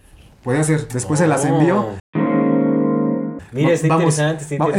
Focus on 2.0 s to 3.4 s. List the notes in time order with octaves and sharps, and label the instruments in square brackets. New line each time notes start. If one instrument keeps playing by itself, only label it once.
[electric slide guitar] D#3 G#3 A#3 C#4 C5